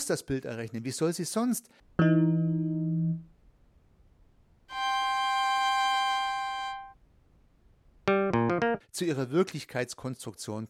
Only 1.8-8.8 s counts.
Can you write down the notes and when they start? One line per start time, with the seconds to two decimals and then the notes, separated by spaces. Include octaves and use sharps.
1.99 E3 D#4
4.72 G5 C6
8.08 G3
8.33 A#2
8.50 F3
8.62 A#3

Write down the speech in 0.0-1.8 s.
das Bild errechnen. Wie soll sie sonst